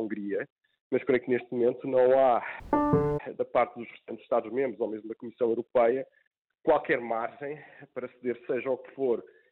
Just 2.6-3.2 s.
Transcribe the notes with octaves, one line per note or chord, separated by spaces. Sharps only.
D4
D3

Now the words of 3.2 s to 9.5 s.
da parte dos restantes Estados-membros, ou mesmo da Comissão Europeia, qualquer margem para ceder seja o que for